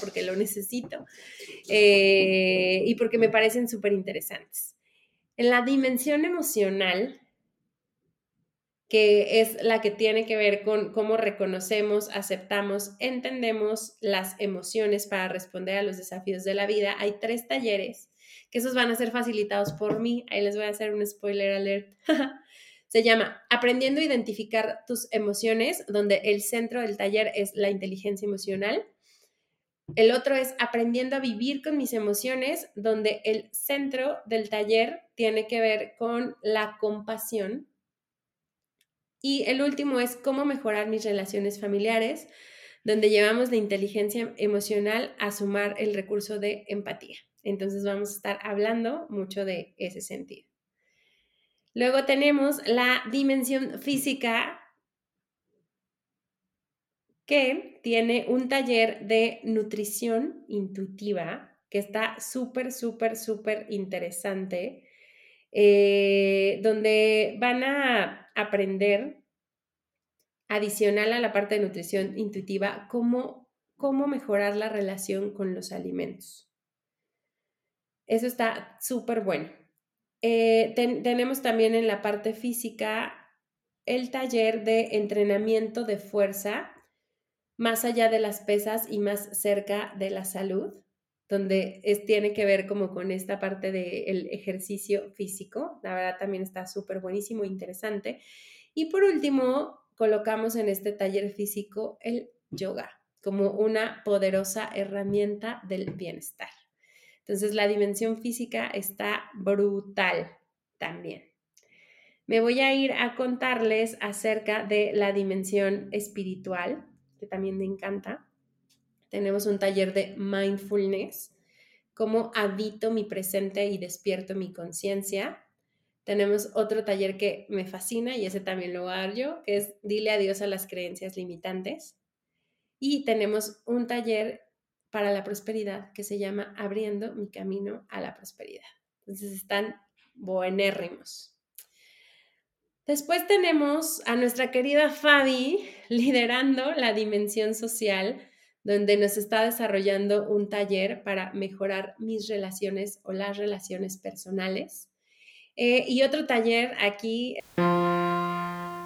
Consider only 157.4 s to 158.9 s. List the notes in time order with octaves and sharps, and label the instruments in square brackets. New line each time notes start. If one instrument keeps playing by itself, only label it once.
[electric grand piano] F3 [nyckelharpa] F4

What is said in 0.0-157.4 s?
porque lo necesito eh, y porque me parecen súper interesantes. En la dimensión emocional, que es la que tiene que ver con cómo reconocemos, aceptamos, entendemos las emociones para responder a los desafíos de la vida. Hay tres talleres que esos van a ser facilitados por mí. Ahí les voy a hacer un spoiler alert. Se llama Aprendiendo a identificar tus emociones, donde el centro del taller es la inteligencia emocional. El otro es Aprendiendo a vivir con mis emociones, donde el centro del taller tiene que ver con la compasión y el último es cómo mejorar mis relaciones familiares, donde llevamos la inteligencia emocional a sumar el recurso de empatía. Entonces vamos a estar hablando mucho de ese sentido. Luego tenemos la dimensión física que tiene un taller de nutrición intuitiva que está súper, súper, súper interesante, eh, donde van a aprender, adicional a la parte de nutrición intuitiva, cómo, cómo mejorar la relación con los alimentos. Eso está súper bueno. Eh, tenemos también en la parte física el taller de entrenamiento de fuerza más allá de las pesas y más cerca de la salud, donde es, tiene que ver como con esta parte del ejercicio físico. La verdad también está súper buenísimo, interesante. Y por último, colocamos en este taller físico el yoga como una poderosa herramienta del bienestar. Entonces la dimensión física está brutal también. Me voy a ir a contarles acerca de la dimensión espiritual, que también me encanta. Tenemos un taller de mindfulness, cómo habito mi presente y despierto mi conciencia. Tenemos otro taller que me fascina y ese también lo voy yo, que es Dile adiós a las creencias limitantes. Y tenemos un taller para la prosperidad que se llama Abriendo mi camino a la prosperidad. Entonces están buenérrimos. Después tenemos a nuestra querida Fabi liderando la dimensión social, donde nos está desarrollando un taller para mejorar mis relaciones o las relaciones personales. Eh, y otro taller aquí,